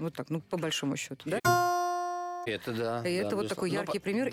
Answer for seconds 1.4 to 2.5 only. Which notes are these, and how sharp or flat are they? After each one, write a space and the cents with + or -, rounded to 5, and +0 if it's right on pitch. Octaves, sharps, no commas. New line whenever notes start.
F4 +20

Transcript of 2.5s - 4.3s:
И это да. И да, это вот такой безусловно. яркий Но пример.